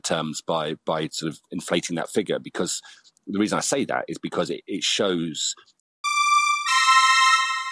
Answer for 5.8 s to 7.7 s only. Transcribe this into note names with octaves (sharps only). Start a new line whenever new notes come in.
D6
C6 E6 A#6